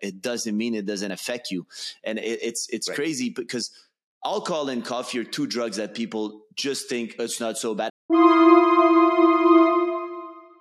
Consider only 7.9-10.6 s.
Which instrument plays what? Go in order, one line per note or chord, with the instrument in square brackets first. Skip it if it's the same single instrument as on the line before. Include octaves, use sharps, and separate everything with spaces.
[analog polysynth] E4 F4 C6 D#6